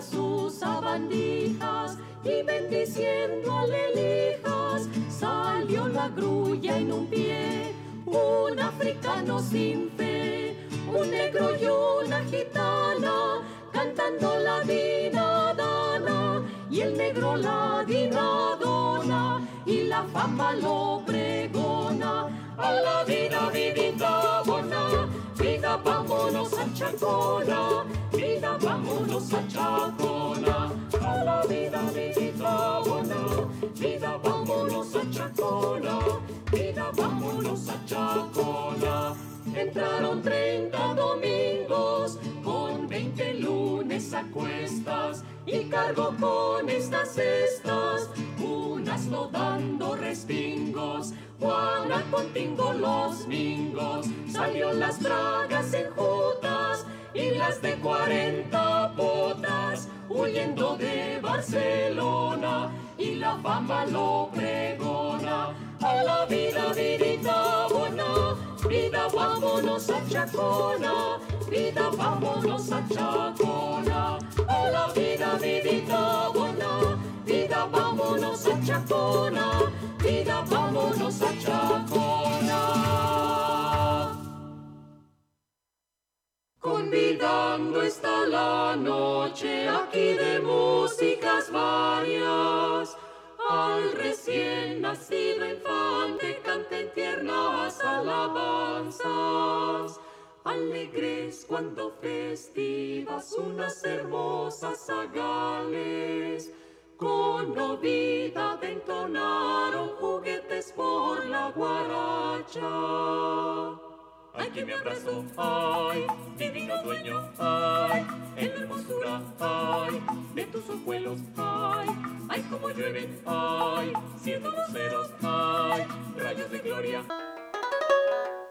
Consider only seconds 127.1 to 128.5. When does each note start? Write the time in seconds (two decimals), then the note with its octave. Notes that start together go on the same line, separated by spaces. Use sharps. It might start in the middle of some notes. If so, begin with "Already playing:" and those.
Already playing: E4
127.19 D#3
127.37 A#3
127.54 D#3 G#4
127.63 B4
127.71 A#3 C#5
127.81 D#5
127.90 B2 C#5
128.07 G#3 B3
128.25 B2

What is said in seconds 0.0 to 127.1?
sus sabandijas y bendiciendo a lelijas. Salió la grulla en un pie un africano sin fe, un negro y una gitana, cantando la dinadana, y el negro la dinadona, y la fama lo pregona. A la vida, buena, vida, vámonos a Chacona, vida, vámonos a Chacona. A la vida, buena, vida, vámonos a Chacona, vámonos a Chacona. Entraron 30 domingos con 20 lunes a cuestas y cargo con estas cestas, unas no dando respingos, Juana contingo los mingos, salió las dragas enjutas y las de 40 botas, huyendo de Barcelona y la fama lo pregona. A la vida, vidita buena, vida, vámonos a Chacona, vida, vámonos a Chacona. A la vida, vidita buena, vida, vámonos a Chacona, vida, vámonos a Chacona. Convidando está la noche aquí de músicas varias. Al recién nacido canten tiernas alabanzas. Alegres cuando festivas unas hermosas zagales. Con novedad entonaron juguetes por la guaracha. Ay, que me abrazó, ay, divino dueño, ay, en la hermosura, ay, de tus ojuelos, ay, ay, como llueven, ay, siendo luceros, ay, rayos de gloria,